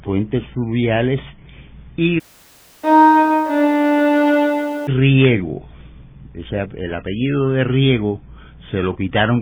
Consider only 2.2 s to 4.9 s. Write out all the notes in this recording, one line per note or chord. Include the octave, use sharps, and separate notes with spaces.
D#4
D4